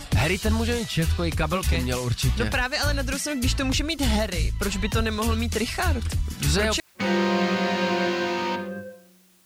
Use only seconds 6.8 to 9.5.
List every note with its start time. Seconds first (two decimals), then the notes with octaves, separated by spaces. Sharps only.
7.01 G2 F#3 B3 D#4 F4 C5